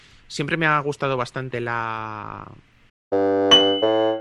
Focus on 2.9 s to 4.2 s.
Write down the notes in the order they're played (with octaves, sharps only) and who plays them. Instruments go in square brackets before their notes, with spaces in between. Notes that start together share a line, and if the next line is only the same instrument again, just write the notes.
[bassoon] G2
[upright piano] F#7
[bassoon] A2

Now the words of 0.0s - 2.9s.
siempre me ha gustado bastante la,